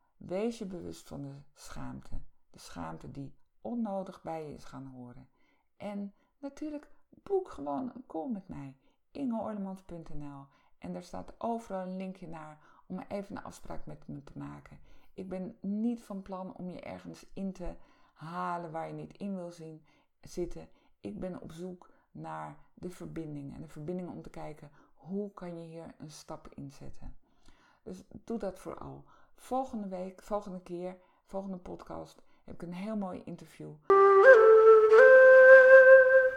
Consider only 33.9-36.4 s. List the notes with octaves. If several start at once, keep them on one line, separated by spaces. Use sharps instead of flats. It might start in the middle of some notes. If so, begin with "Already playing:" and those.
Already playing: G4
C5
A4
A4
C5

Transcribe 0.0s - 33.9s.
Wees je bewust van de schaamte. De schaamte die onnodig bij je is gaan horen. En natuurlijk, boek gewoon een call met mij. ingeorlemans.nl En daar staat overal een linkje naar om even een afspraak met me te maken. Ik ben niet van plan om je ergens in te halen waar je niet in wil zien, zitten. Ik ben op zoek naar de verbinding. En de verbinding om te kijken hoe kan je hier een stap in zetten. Dus doe dat vooral. Volgende week, volgende keer, volgende podcast heb ik een heel mooi interview